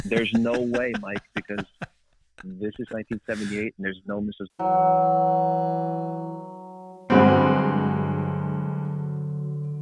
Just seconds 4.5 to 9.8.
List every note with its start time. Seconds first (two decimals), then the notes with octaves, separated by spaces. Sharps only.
4.59 E3 F#3
7.10 G2 D3 F#3 G#3 C4 F#4 B5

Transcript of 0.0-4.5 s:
There's no way, Mike, because this is 1978 and there's no Mrs.